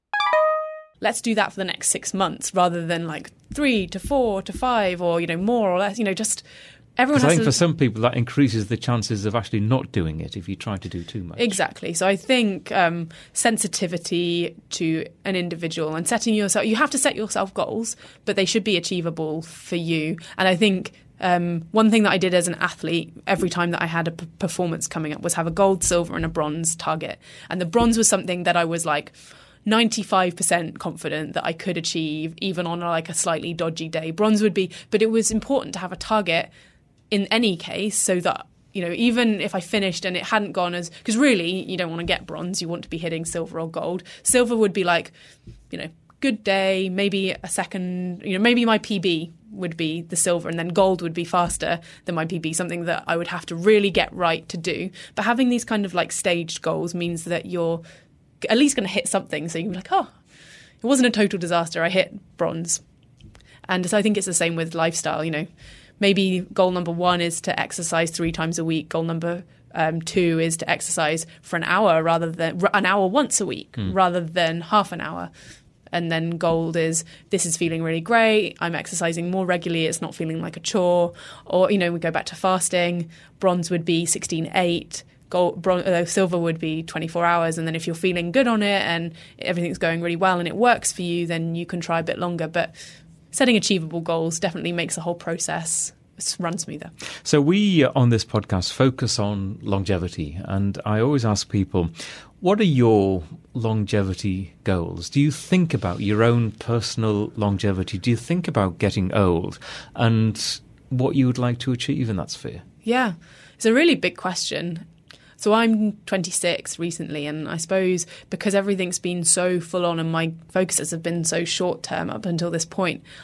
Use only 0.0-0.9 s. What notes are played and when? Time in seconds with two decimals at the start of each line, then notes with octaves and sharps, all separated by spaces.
0.14 G#5
0.20 D6
0.26 B5
0.33 D#5